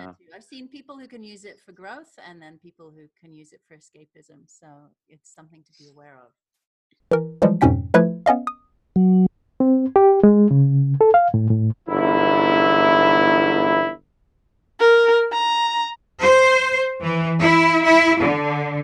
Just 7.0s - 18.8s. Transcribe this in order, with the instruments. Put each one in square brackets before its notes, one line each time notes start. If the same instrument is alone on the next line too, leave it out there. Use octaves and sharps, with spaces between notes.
[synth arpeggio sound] E3 A#4
E3 F3 G3 G#3
F2 G#2 B2 C#4 G5 B6
F3 A3 E4 B4 E5 G#6
B3 C#4 D#5 F5
D#6
[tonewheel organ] F#3
[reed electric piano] C4
G4
G#3
C#3
A4
F5
A2
A2
[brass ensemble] G1 E2 G#2 E4
[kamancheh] A#4
A#5
[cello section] C5
E3
E4
E4
D3